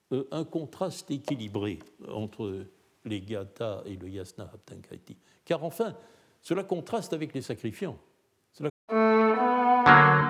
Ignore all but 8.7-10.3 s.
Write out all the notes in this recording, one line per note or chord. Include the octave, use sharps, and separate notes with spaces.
A3
B3
D3 F#3 A#3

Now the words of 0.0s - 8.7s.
un contraste équilibré entre les Gata et le Yasna Haptankaiti. Car enfin, cela contraste avec les sacrifiants. Cela